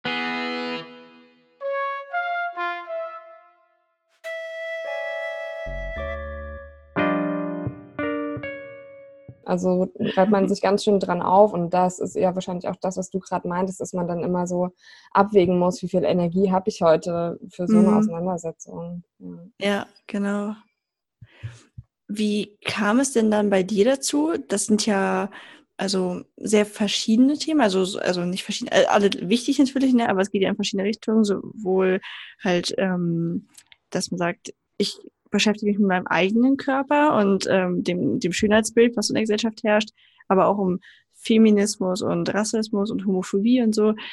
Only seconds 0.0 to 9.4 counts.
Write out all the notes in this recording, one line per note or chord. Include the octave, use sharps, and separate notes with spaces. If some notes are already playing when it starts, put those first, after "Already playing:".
E3 B3 G#4
C#5
F5
F4
E5
E5
C#5 D5 G#5
F#1
D2 C#5 D6 A6
F3 G3 D4 F4 D#5
D4 A#4
C#5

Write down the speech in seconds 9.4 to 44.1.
Also reibt man sich ganz schön dran auf und das ist ja wahrscheinlich auch das, was du gerade meintest, dass man dann immer so abwägen muss, wie viel Energie habe ich heute für so eine mhm. Auseinandersetzung. Ja. ja, genau. Wie kam es denn dann bei dir dazu? Das sind ja also sehr verschiedene Themen, also also nicht verschiedene, äh, alle wichtig natürlich, ne, aber es geht ja in verschiedene Richtungen, sowohl halt, ähm, dass man sagt, ich beschäftige mich mit meinem eigenen Körper und ähm, dem, dem Schönheitsbild, was in der Gesellschaft herrscht, aber auch um Feminismus und Rassismus und Homophobie und so.